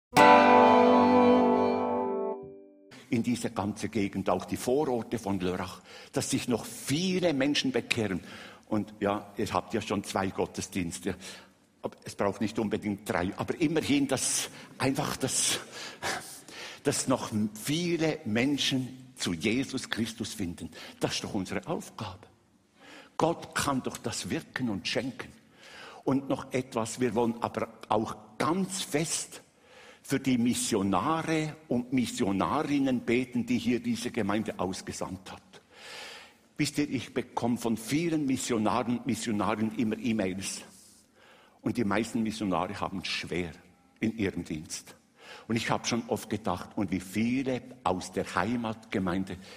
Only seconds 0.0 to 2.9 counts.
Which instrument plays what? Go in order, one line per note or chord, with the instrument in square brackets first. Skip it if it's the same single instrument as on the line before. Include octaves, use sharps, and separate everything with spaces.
[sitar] G2 [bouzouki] G3 A3 [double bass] B3 [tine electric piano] F#5 B5